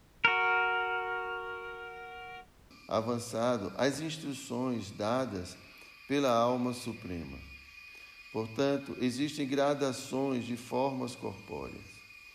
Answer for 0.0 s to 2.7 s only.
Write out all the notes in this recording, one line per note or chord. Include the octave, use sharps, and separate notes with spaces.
F#4 A#4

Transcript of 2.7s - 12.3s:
avançado as instruções dadas pela alma suprema. Portanto, existem gradações de formas corpóreas.